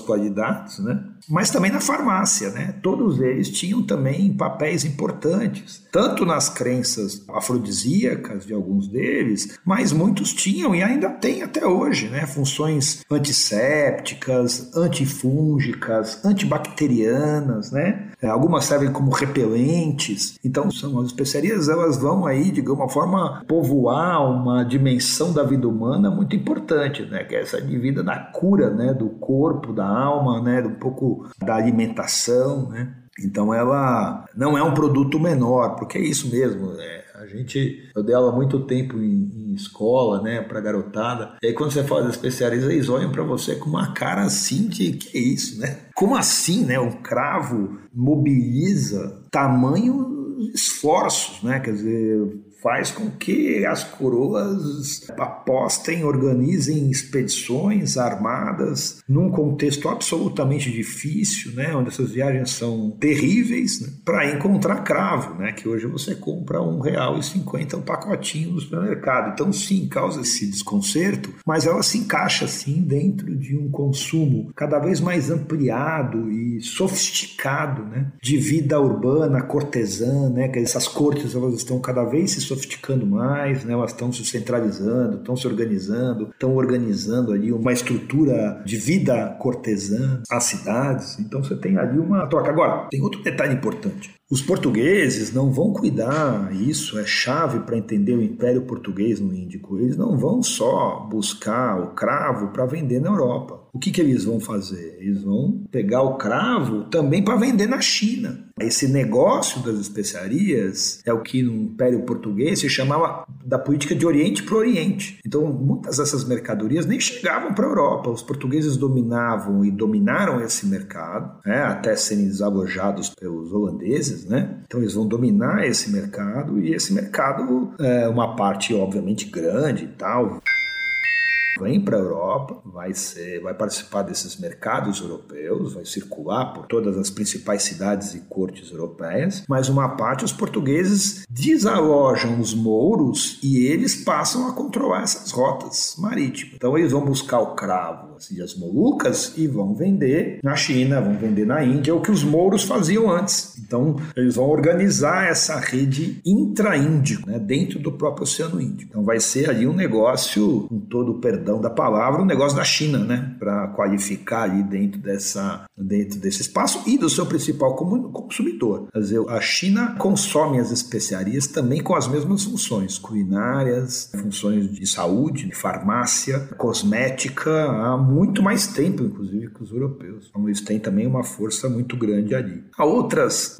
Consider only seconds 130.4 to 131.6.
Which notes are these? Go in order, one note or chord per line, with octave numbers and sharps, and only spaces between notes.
G6 C7 C#7
A#6 E7
D7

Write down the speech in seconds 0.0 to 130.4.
qualidades, né? Mas também na farmácia, né? Todos eles tinham também papéis importantes, tanto nas crenças afrodisíacas de alguns deles, mas muitos tinham e ainda têm até hoje, né? Funções antissépticas, antifúngicas, antibacterianas, né? É, algumas servem como repelentes. Então, são as especiarias, elas vão aí, de alguma forma, povoar uma dimensão da vida humana muito importante, né? Que é essa de vida da cura, né? Do corpo, da alma, né? Um pouco da alimentação, né? Então ela não é um produto menor, porque é isso mesmo. É, a gente, eu dei aula muito tempo em, em escola, né, para garotada. E aí quando você fala especiarias, eles olham para você com uma cara assim de que é isso, né? Como assim, né? O cravo mobiliza tamanho esforços, né? Quer dizer, faz com que as coroas apostem, organizem expedições armadas num contexto absolutamente difícil, né, onde essas viagens são terríveis, né, para encontrar cravo, né, que hoje você compra um real e cinquenta um pacotinho no supermercado. Então sim, causa esse desconcerto, mas ela se encaixa sim dentro de um consumo cada vez mais ampliado e sofisticado, né, de vida urbana, cortesã, né, que essas cortes elas estão cada vez se sofisticando mais, né? elas estão se centralizando, estão se organizando, estão organizando ali uma estrutura de vida cortesã, as cidades. Então você tem ali uma troca. Agora, tem outro detalhe importante. Os portugueses não vão cuidar, isso é chave para entender o Império Português no Índico. Eles não vão só buscar o cravo para vender na Europa. O que, que eles vão fazer? Eles vão pegar o cravo também para vender na China. Esse negócio das especiarias é o que no Império Português se chamava da política de Oriente para Oriente. Então, muitas dessas mercadorias nem chegavam para a Europa. Os portugueses dominavam e dominaram esse mercado, né, até serem desalojados pelos holandeses. Né? Então, eles vão dominar esse mercado e esse mercado, é uma parte obviamente grande e tal,